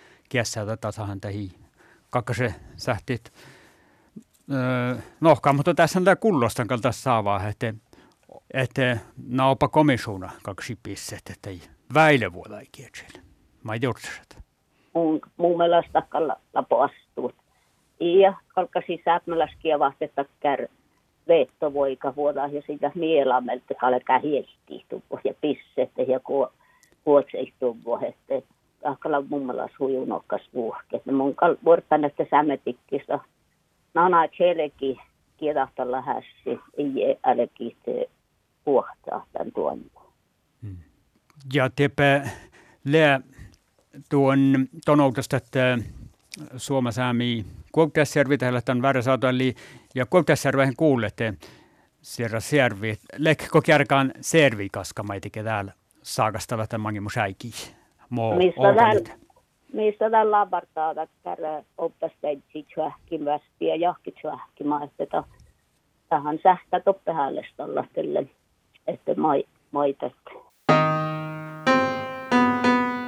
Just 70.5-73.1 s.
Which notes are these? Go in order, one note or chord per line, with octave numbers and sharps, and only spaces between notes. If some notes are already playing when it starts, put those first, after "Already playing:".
D#3 D#4
C4
B3
B3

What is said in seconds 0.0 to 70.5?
kiessä tätä sahan tehi kakkase sähtit öö, nohkaa, mutta tässä on tämä kullostan kalta saavaa, että että naupa komisuuna kaksi pisset, että ei väile vuoda ei kietsellä. Mä jutsaset. Mun, mun mielestä kalla lapo Ja kalkasi säätmäläskiä vahtetta kär veettovoika vuoda ja sitä mielamelta kalkaa hiesti ja pisset ja kuotseistuvua, että ahkala mummala sujunokkas vuohke. Ne mun kal vuortan, että sämetikkistä. Nana tseleki kiedahtalla hässi. Ei älki se puhtaa tämän tuon. Mm. Ja tepä lää tuon tonoutasta, että Suomasäämi Kuoktasjärvi täällä on väärä saatu, eli ja Kuoktasjärvehen kuulette siellä servi. Lekko servi kaska maitikin täällä saakastalla tämän säikin. Missä täällä, missä täällä lavartaa, että oppasteitsi tjähkimästi ja jahki tjähkimä, että tähän sähtä toppehäälestalla että mai, maita,